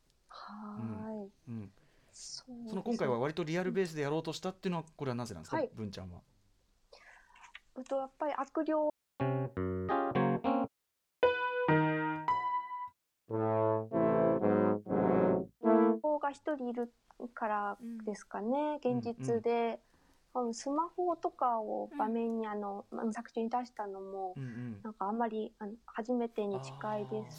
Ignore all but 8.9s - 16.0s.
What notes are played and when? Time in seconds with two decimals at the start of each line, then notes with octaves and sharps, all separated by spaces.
9.20 C3 C#4
9.57 F#2
9.89 C#4 F4 G4 G#4 D#5
10.15 C#3 F#3 A#3 C5 C#5
10.44 A#3 C4 C#4
11.23 B4
11.68 D#3
12.28 B5
13.31 A2
13.93 A1 C3 E3 A3 E4 C5
14.40 G#2 F#3 B3
14.88 A1 G#2 C3 F#3
15.63 A3 A#3 E4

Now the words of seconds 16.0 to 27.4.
が一人いるからですかね、現実で、うんスマホとかを場面にあの、まあ作中に出したのも、うんうん。なんかあんまりあの初めてに近いですし。